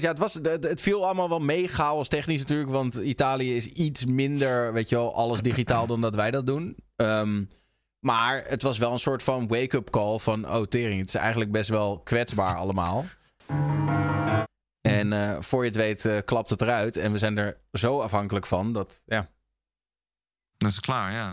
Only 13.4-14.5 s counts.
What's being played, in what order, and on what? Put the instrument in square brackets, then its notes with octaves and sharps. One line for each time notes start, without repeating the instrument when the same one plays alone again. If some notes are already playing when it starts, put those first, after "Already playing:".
[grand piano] D2 D3
G#2
G2
G#2
A2